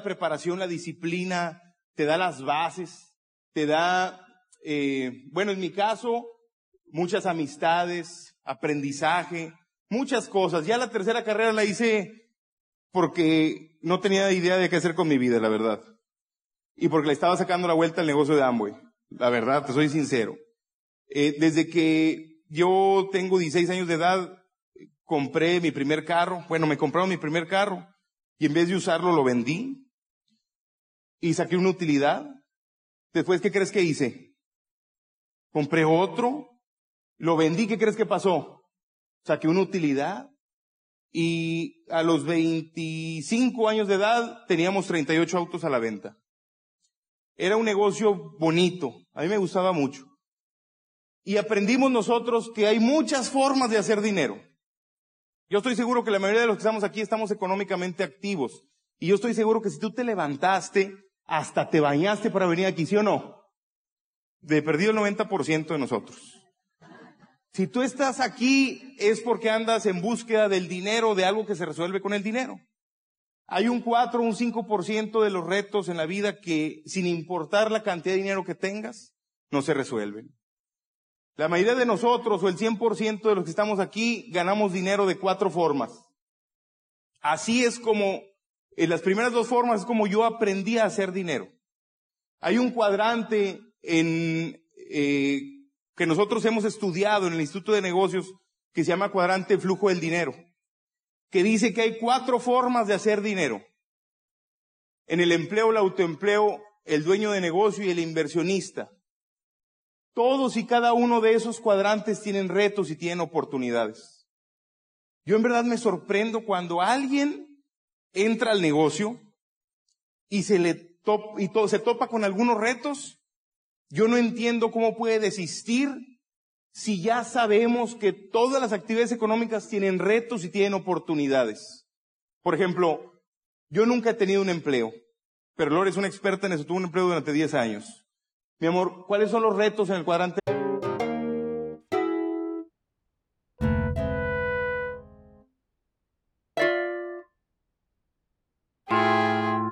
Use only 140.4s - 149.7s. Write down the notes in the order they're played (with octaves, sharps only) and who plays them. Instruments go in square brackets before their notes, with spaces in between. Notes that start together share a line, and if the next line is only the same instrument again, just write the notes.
[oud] C#3 G3 C4
G#2 C3 F3
D#2 A#3 F5
E4 F#4 G#4
[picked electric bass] F1 D2 [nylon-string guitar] E3 A3 A#3 [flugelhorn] B4
[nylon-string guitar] G#3 C4 E5 [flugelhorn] B4
[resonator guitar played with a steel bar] F4 D5 E5
[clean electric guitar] A2 [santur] F4 [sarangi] G#4 [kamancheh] E5 G5